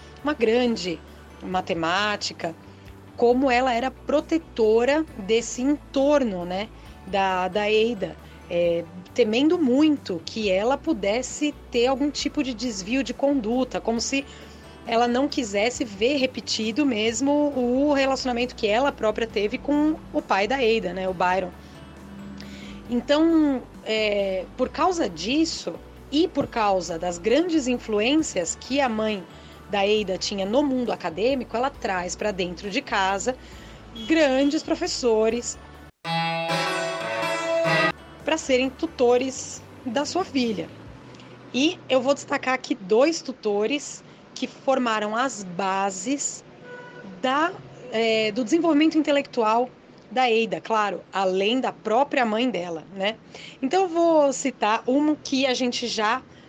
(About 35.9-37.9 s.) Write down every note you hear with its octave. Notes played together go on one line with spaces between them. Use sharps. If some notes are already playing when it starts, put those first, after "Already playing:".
E3
F#3 C4 E4
F#4
A2
E4
D#3 F3 G#3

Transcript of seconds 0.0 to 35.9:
uma grande matemática, como ela era protetora desse entorno, né, da, da Eida, é, temendo muito que ela pudesse ter algum tipo de desvio de conduta, como se ela não quisesse ver repetido mesmo o relacionamento que ela própria teve com o pai da Eida, né, o Byron. Então, é, por causa disso e por causa das grandes influências que a mãe da Eida tinha no mundo acadêmico, ela traz para dentro de casa grandes professores